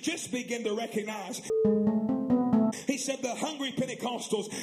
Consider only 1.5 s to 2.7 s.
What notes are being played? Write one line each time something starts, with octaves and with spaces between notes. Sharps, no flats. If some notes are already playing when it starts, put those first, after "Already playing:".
Already playing: A4
G#3
A3
C4
B3
A3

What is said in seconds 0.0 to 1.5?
just begun to recognize.